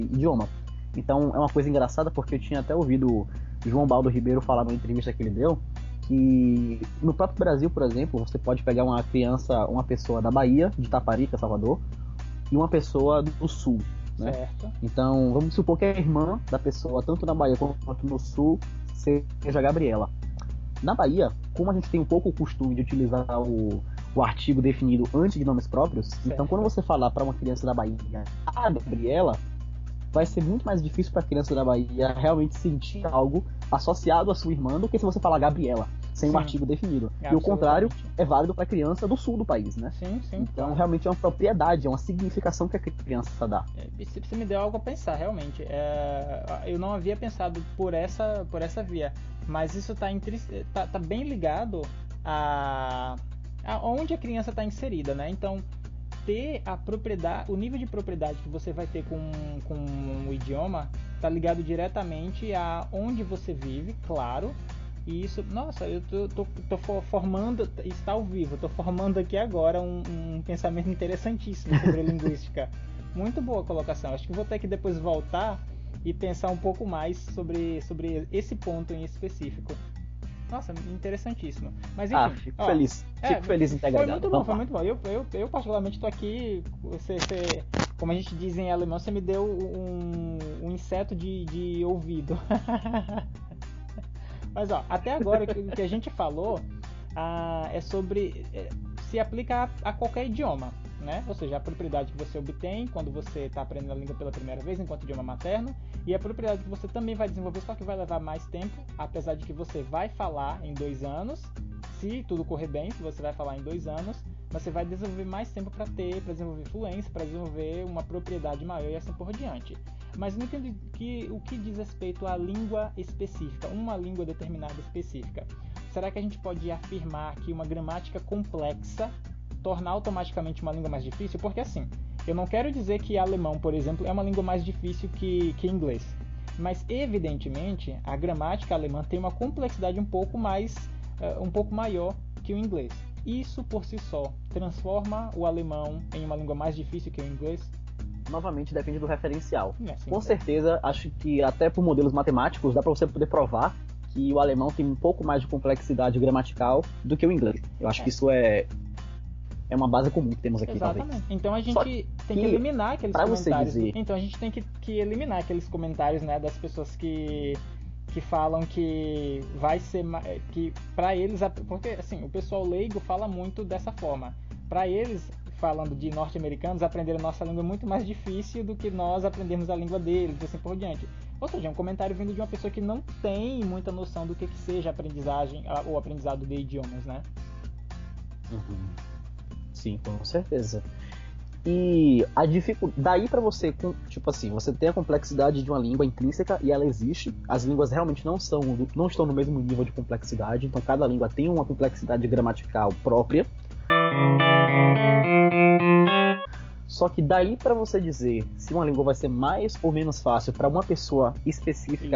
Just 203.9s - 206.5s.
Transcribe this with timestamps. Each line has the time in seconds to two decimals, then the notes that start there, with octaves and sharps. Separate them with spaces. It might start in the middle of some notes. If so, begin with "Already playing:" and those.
Already playing: E3 D5
204.11 C#3
204.40 E3 D5
204.68 C#3
204.96 A3
205.24 F3
205.51 F3
205.80 F3
206.07 G3 C#5